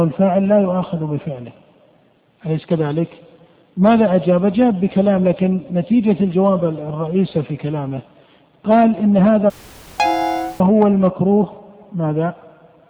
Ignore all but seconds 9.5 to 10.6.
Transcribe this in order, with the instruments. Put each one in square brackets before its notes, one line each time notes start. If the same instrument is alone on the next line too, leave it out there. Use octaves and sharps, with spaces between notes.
[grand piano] E4 C5 [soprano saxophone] F5 [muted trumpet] F#5 [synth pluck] G#5